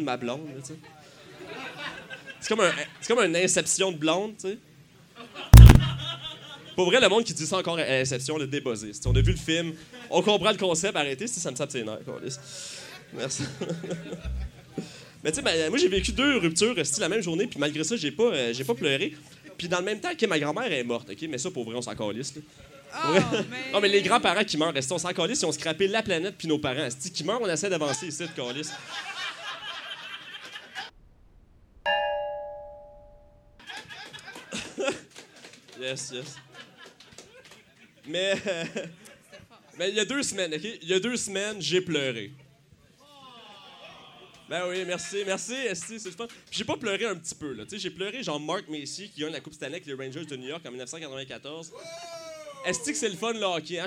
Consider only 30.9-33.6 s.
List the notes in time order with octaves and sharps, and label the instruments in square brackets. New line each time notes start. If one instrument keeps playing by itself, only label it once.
[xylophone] D5 E5 G#5 A#5 G#6 A6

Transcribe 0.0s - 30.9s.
ma blonde. tu sais. C'est comme, un, c'est comme une inception de blonde, tu sais. Pour vrai, le monde qui dit ça encore à Inception, le. Si on a vu le film, on comprend le concept, arrêtez si ça me sape ses nerfs. Merci. Mais tu sais, ben, moi j'ai vécu deux ruptures euh, style la même journée, puis malgré ça, j'ai pas, euh, j'ai pas pleuré. Puis dans le même temps, ok, ma grand-mère est morte, ok, mais ça pour vrai, on s'en calisse. là. Pour vrai. Non, mais les grands-parents qui meurent, esti, on s'en calisse, ils ont scrappé la planète puis nos parents? esti, qui meurent, on essaie d'avancer ici, de calisse?